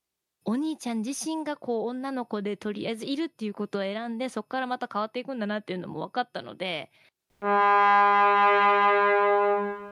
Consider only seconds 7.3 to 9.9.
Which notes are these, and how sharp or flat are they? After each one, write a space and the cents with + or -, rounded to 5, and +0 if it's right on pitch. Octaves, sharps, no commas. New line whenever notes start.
G#3 -40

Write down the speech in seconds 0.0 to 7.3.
お兄ちゃん自身がこう女の子でとりあえずいるっていうことを選んで、そこからまた変わっていくんだなっていうのも分かったので、